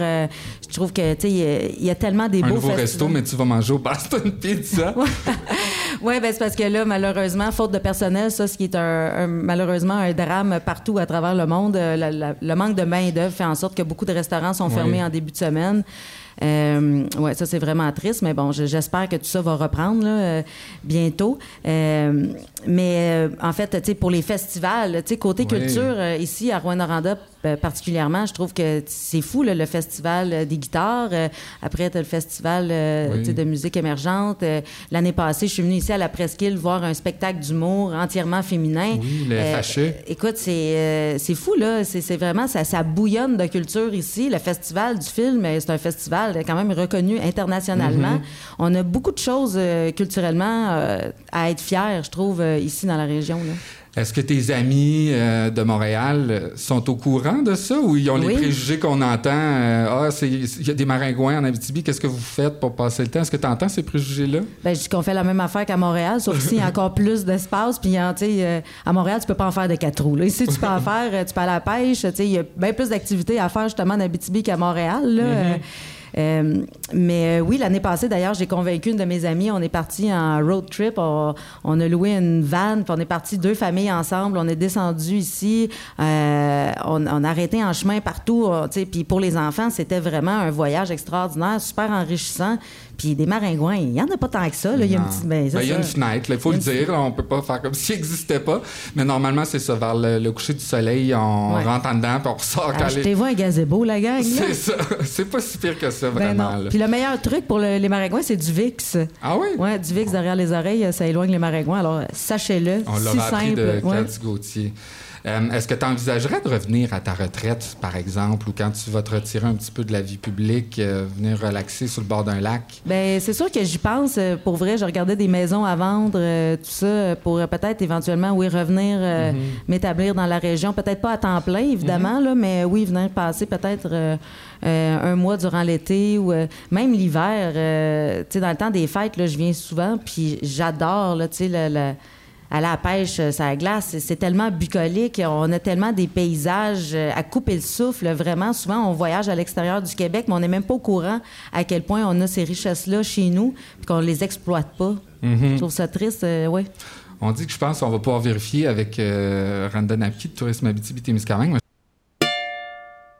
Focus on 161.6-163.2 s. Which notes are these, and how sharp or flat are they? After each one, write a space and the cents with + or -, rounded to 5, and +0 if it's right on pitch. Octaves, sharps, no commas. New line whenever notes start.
D5 +0 F5 +25